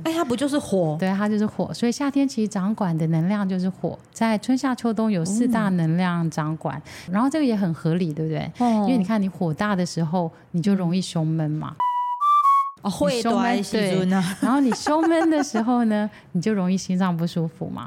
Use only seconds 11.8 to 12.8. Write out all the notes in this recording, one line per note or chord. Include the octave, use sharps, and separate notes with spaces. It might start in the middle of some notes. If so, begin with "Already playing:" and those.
Already playing: B5
D6
C#6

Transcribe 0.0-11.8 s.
哎，它不就是火？对，它就是火。所以夏天其实掌管的能量就是火，在春夏秋冬有四大能量掌管，然后这个也很合理，对不对？因为你看你火大的时候，你就容易胸闷嘛。